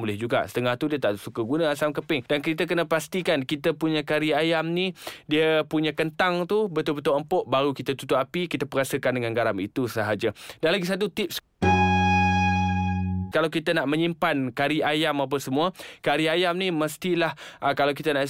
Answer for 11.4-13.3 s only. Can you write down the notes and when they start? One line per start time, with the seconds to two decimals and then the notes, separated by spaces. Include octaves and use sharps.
11.62 F#2 G#5